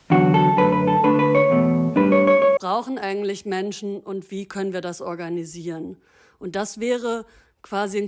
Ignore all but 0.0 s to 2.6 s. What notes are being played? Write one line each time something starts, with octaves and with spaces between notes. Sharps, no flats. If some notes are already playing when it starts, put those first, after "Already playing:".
E2 D3 F#3 F#4
A4
F#2 D3 A3 B4
B4
A4
D3 A3 D4 B4
B4
C#5
E2 B2 A3
A2 G3 D4 B4
C#5
C#5
C#5